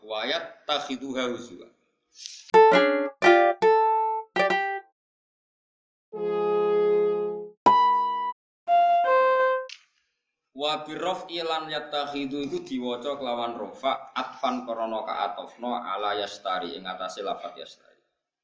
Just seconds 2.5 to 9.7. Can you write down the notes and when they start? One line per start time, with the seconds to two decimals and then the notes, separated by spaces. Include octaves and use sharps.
2.54 A4
2.71 C#4 D4 G#4
3.22 F4 G4 D5
3.62 A4
4.36 G4 D5
4.50 G4
6.15 F3 G#3 G#4
7.66 B5
8.69 F5
9.06 C5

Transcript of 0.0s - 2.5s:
Wayat takhiduha huzwa